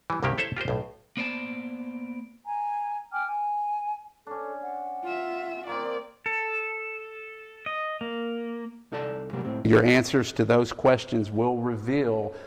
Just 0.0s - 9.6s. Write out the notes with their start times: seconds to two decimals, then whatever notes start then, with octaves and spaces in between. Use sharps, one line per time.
0.10 E3 G3
0.23 C2 G2 C3 D#3 A#3 G4
0.38 E4 A4 C5 C#5 E5
0.57 F4 G4 A#4 C5
0.68 B1 A2
1.17 A#3 B3 C5 D5 E5 A5
2.46 G#5 A#5
3.13 G5 G#5 D6 F6
3.26 G#5
4.27 C#4 D4 A4
4.62 F#5
5.03 F4 E5
5.67 D#3 A#3 C4 D5
6.26 A4
7.66 D#5
8.01 A#3
8.92 C2 D#4 A4 D5 A5
9.33 C3 F#3 G3 A#3
9.45 C#2 A2 C4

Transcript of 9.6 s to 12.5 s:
your answers to those questions will reveal